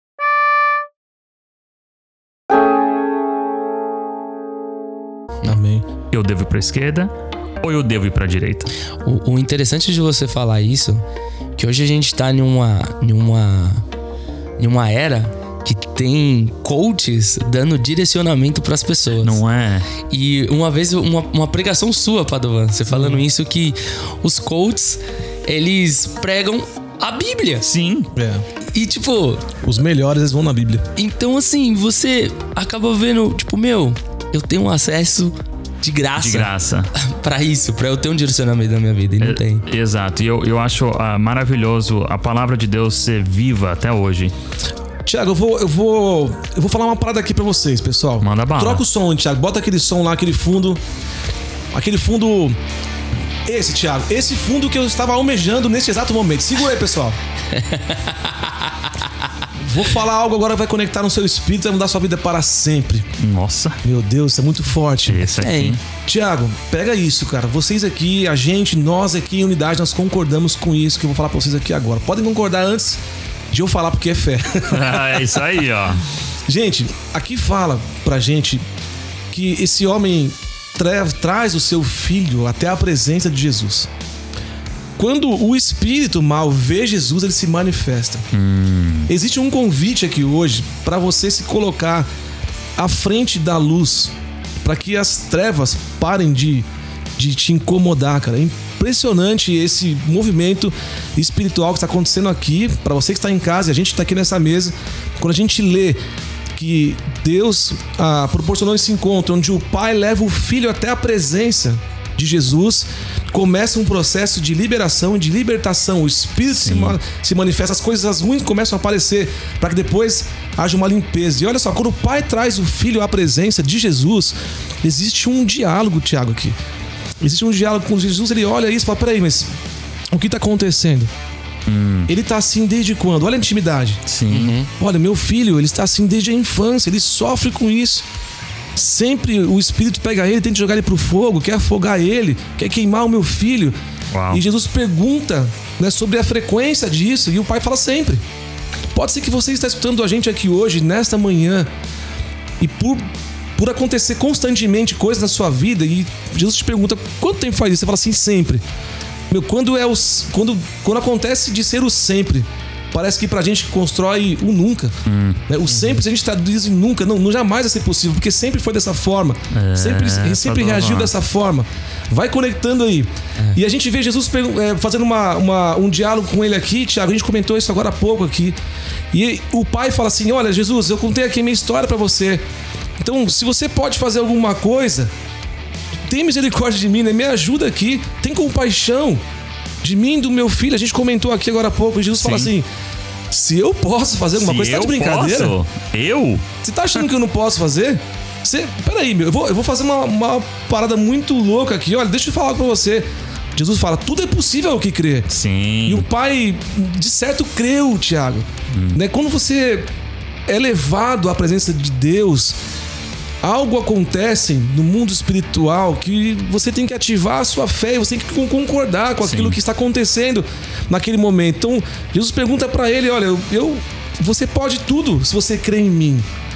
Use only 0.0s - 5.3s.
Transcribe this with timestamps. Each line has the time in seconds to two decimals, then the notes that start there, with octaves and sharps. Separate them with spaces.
0.20 D5
2.50 A3 C#4 G#4 G5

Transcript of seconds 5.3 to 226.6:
Amém. Eu devo ir pra esquerda ou eu devo ir pra direita? O, o interessante de você falar isso, que hoje a gente tá em uma, em uma, em uma era que tem coaches dando direcionamento pras pessoas. Não é? E uma vez, uma, uma pregação sua, Padovan, você falando isso, que os coaches, eles pregam a Bíblia. Sim. É. E tipo, Os melhores eles vão na Bíblia. então assim, você acaba vendo, tipo, meu, eu tenho um acesso de graça, De graça. pra isso, pra eu ter um direcionamento na minha vida. E não tem. É, Exato. E eu, eu acho ah, maravilhoso a palavra de Deus ser viva até hoje. Tiago, eu vou, eu vou. Eu vou falar uma parada aqui pra vocês, pessoal. Manda bala. Troca o som, Tiago. Bota aquele som lá, aquele fundo. Aquele fundo. Esse, Tiago. Esse fundo que eu estava almejando nesse exato momento. Segura aí, pessoal. Vou falar algo agora que vai conectar no seu espírito e vai mudar sua vida para sempre. Nossa. Meu Deus, isso é muito forte. Esse aqui. Tiago, pega isso, cara. Vocês aqui, a gente, nós aqui em unidade, nós concordamos com isso que eu vou falar pra vocês aqui agora. Podem concordar antes de eu falar porque é fé. Ah, é isso aí, ó. gente, aqui fala pra gente que esse homem tra- traz o seu filho até a presença de Jesus. Quando o espírito mal vê Jesus, ele se manifesta. Existe um convite aqui hoje para você se colocar à frente da luz, para que as trevas parem de, de te incomodar, cara. É impressionante esse movimento espiritual que está acontecendo aqui, para você que está em casa e a gente está aqui nessa mesa. Quando a gente lê que Deus ah, proporcionou esse encontro onde o pai leva o filho até a presença de Jesus, começa um processo de liberação e de libertação. O Espírito se, ma- se manifesta, as coisas ruins começam a aparecer, para que depois haja uma limpeza. E olha só, quando o pai traz o filho à presença de Jesus, existe um diálogo, Tiago, aqui. Existe um diálogo com Jesus, ele olha isso e fala: peraí, mas o que está acontecendo? Ele tá assim desde quando? Olha a intimidade. Sim. Olha, meu filho, ele está assim desde a infância, ele sofre com isso. Sempre o espírito pega ele, tenta jogar ele pro fogo, quer afogar ele, quer queimar o meu filho. Uau. E Jesus pergunta né, sobre a frequência disso, e o pai fala sempre. Pode ser que você está escutando a gente aqui hoje, nesta manhã, e por, por acontecer constantemente coisas na sua vida, e Jesus te pergunta quanto tempo faz isso? Você fala assim, sempre. Meu, quando é o. s- Quando, quando acontece de ser o sempre, parece que pra gente constrói o nunca. né? O sempre, se a gente traduz em nunca, não, não jamais vai ser possível, porque sempre foi dessa forma. É, sempre sempre tá reagiu dessa forma. Vai conectando aí. E a gente vê Jesus é, fazendo uma, uma- um diálogo com ele aqui, Tiago. A gente comentou isso agora há pouco aqui. E o pai fala assim: Olha, Jesus, eu contei aqui a minha história pra você. Então, se você pode fazer alguma coisa, tem misericórdia de mim, né? Me ajuda aqui. Tem compaixão de mim do meu filho. A gente comentou aqui agora há pouco. Jesus fala Sim. assim: Se eu posso fazer alguma Se coisa, tá de brincadeira? posso? Eu? Você tá achando que eu não posso fazer? Você. Peraí, meu, eu vou, eu vou fazer uma, uma parada muito louca aqui. Olha, deixa eu falar pra você. Jesus fala: tudo é possível ao que crer. Sim. E o pai, de certo, creu, Tiago. Né? Quando você é levado à presença de Deus, algo acontece no mundo espiritual que você tem que ativar a sua fé e você tem que con- concordar com aquilo Sim. que está acontecendo naquele momento. Então, Jesus pergunta para ele: Olha, eu, eu- você pode tudo se você crê em mim.